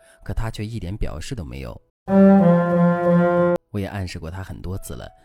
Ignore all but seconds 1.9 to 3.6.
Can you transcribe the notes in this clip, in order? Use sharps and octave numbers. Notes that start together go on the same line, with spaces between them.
G3
F3
F3
F3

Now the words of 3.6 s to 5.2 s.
我也暗示过他很多次了，